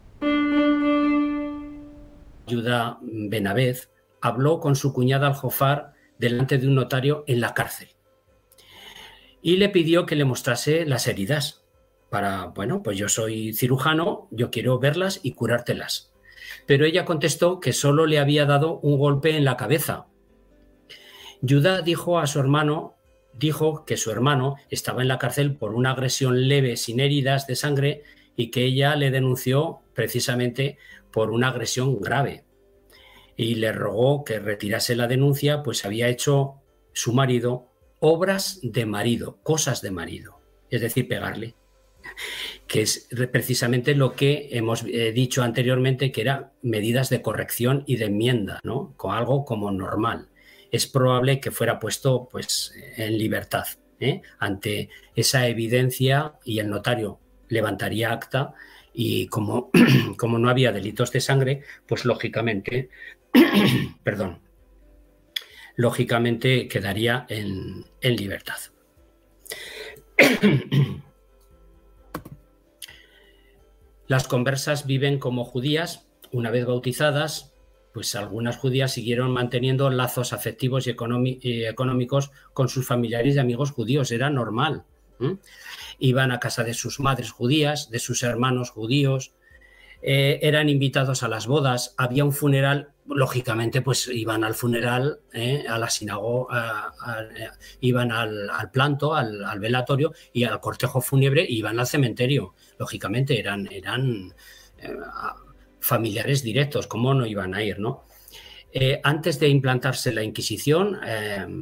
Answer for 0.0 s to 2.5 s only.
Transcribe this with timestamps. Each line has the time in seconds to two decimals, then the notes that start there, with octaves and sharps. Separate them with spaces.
0.22 D4
0.51 D4
0.81 D4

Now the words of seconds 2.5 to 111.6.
Judá Benavez, habló con su cuñada Aljofar delante de un notario en la cárcel y le pidió que le mostrase las heridas para, bueno, pues yo soy cirujano, yo quiero verlas y curártelas. Pero ella contestó que solo le había dado un golpe en la cabeza. Judá dijo a su hermano dijo que su hermano estaba en la cárcel por una agresión leve sin heridas de sangre y que ella le denunció precisamente por una agresión grave y le rogó que retirase la denuncia, pues había hecho su marido obras de marido, cosas de marido, es decir, pegarle, que es precisamente lo que hemos eh, dicho anteriormente, que eran medidas de corrección y de enmienda, ¿no? Con algo como normal. Es probable que fuera puesto pues, en libertad ¿eh? ante esa evidencia y el notario levantaría acta y como, como no había delitos de sangre, pues lógicamente, perdón, lógicamente quedaría en, en libertad. Las conversas viven como judías, una vez bautizadas, pues algunas judías siguieron manteniendo lazos afectivos y, económicos con sus familiares y amigos judíos, era normal. Iban a casa de sus madres judías, de sus hermanos judíos, eh, eran invitados a las bodas, había un funeral, lógicamente pues iban al funeral, eh, a la sinagoga, iban al, planto, al, velatorio y al cortejo fúnebre, iban al cementerio, lógicamente eran, eran eh, familiares directos, ¿cómo no iban a ir? ¿no? antes de implantarse la Inquisición,